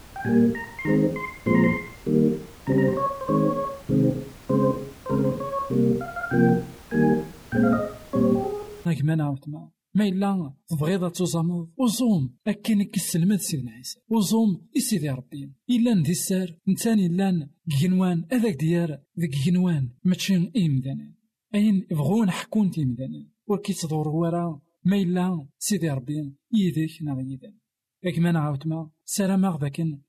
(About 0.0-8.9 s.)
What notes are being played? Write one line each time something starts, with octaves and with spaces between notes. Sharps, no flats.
G5
A#2 G3 A#3 G#5
A#5
C6
D#3 G#3 C4 A#5
C6
A#2 F3 G#3 C4 C6
A#5
C6
D#3 G3 A#3
C#3 G3 C4 A#5
A#5
C5
C#5
C5
D#3 G#3 C4 C#5
C3 D#3 G#3 C4
C#3 G#3 C4 C5
C5
C#3 G#3 C4 A#4
C5
C#5
C3 G3 A#3
F5
F5
C3 F3 A#3 G5
D#3 G3 A#3 G#5
A#2 G#3 C4 G5
F5
D#5
A#2 G3 C4 C#5
G4
G#4